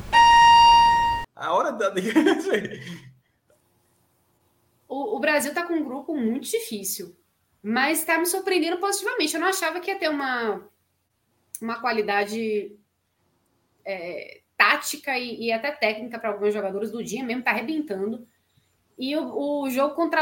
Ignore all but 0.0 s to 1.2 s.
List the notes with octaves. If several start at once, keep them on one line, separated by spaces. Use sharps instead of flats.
A#5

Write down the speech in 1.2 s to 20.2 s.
A hora da dica. o, o Brasil está com um grupo muito difícil, mas está me surpreendendo positivamente. Eu não achava que ia ter uma, uma qualidade é, tática e, e, até técnica para alguns jogadores do dia mesmo, está arrebentando. E o, o, jogo contra